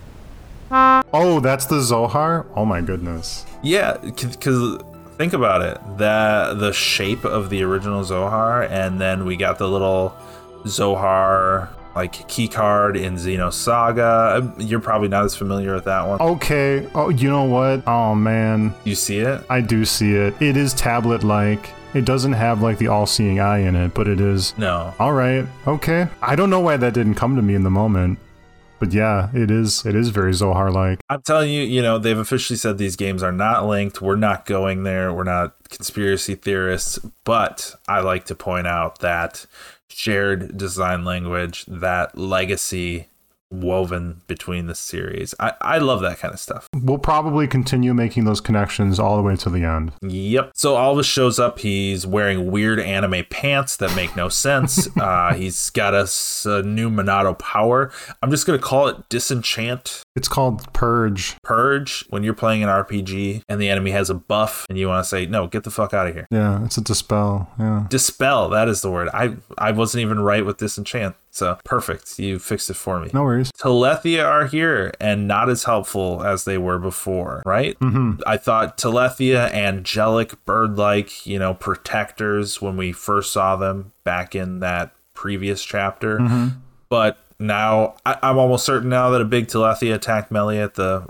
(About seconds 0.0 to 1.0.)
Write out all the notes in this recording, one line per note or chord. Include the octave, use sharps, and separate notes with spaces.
C4